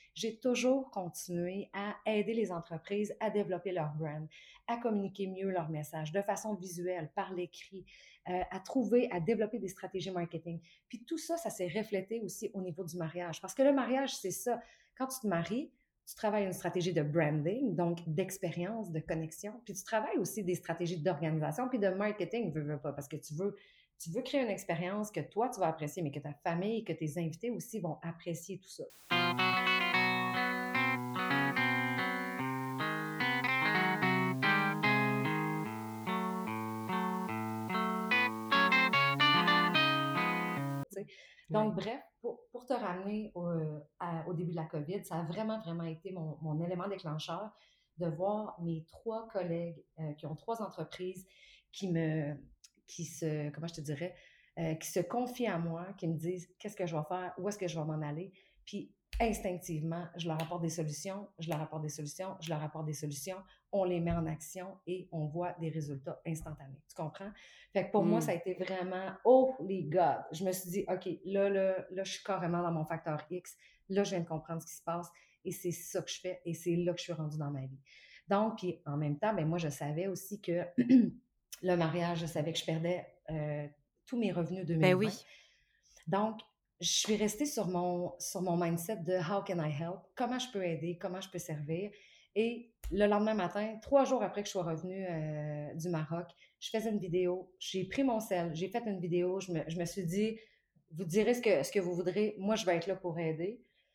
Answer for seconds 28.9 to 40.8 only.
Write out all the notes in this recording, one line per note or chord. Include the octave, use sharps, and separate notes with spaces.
B2 F3 F4
F#3 F#4
F#3 B3
F#4
F4
B2 F#3 F#4
F#3 B3
B2 C4
F#3 B3
C#3 C#4
B2 C4
F#3 B3
C3
D#3 G#3
C3 B3
B3
C4
D#3 G#3
F#3 F#4
C3 F#3 F#4
D#3 G3 G#3 G4
C3 G#3 G#4
D#3 G#3
A2
F#3 A3
A2
F#3 A3
A2
F#3 A3
A2 B3 B4
F#3 A3 C#4 C#5
C4 C5
C#3 C#4 C#5
D4 D5
F3 G#3 B3
D4 D5
C#3 D#4 D#5
F3 G#3 B3
C#3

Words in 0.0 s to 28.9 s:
j'ai toujours continué à aider les entreprises à développer leur brand, à communiquer mieux leur message de façon visuelle, par l'écrit, euh, à trouver, à développer des stratégies marketing. Puis tout ça, ça s'est reflété aussi au niveau du mariage. Parce que le mariage, c'est ça. Quand tu te maries, tu travailles une stratégie de branding, donc d'expérience, de connexion, puis tu travailles aussi des stratégies d'organisation, puis de marketing, veux, veux pas, parce que tu veux, tu veux créer une expérience que toi, tu vas apprécier, mais que ta famille, que tes invités aussi vont apprécier tout ça.